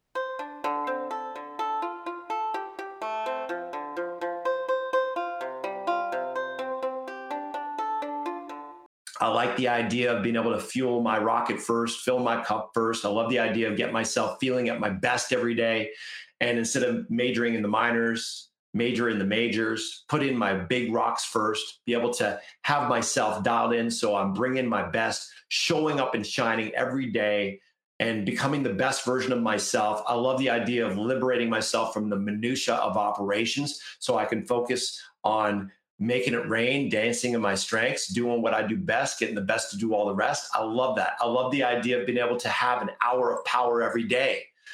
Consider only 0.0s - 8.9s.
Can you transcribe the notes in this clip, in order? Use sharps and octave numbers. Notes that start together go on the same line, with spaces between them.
C5
D4
D3
C4
A4
D3
A4
F4
F4
A4
G4
G4
A3
C4
F3
D3
F3
F3
C5
C5
C5
F4
C3
G3
F4
C3
C5
C4
C4
G4
D4
D4
A4
D4
F4
D3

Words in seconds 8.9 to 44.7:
I like the idea of being able to fuel my rocket first, fill my cup first. I love the idea of getting myself feeling at my best every day. And instead of majoring in the minors, major in the majors, put in my big rocks first, be able to have myself dialed in. So I'm bringing my best, showing up and shining every day, and becoming the best version of myself. I love the idea of liberating myself from the minutia of operations so I can focus on making it rain, dancing in my strengths, doing what I do best, getting the best to do all the rest. I love that. I love the idea of being able to have an hour of power every day,